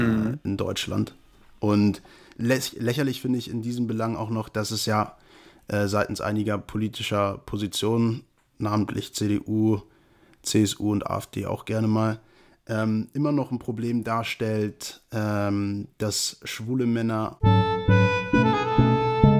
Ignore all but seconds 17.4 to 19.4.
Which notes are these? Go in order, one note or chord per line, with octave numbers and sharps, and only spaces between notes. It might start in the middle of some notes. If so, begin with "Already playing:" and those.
G#2 F#3 C#4 A4
G#2 F#3 C#4 B4
B2 A3 C#4 B4
A4
G#4
A4
B2 A3 C#4
C#3 G#3